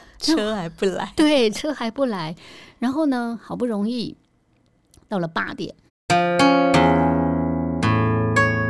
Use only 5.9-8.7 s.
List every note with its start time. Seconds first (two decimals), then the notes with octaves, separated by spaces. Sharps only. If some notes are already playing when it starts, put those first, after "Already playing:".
6.10 F3
6.39 C#4
6.74 E2
7.83 A2
8.36 C#5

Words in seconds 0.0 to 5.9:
车还不来， 对，车还不来，然后呢，好不容易到了八点，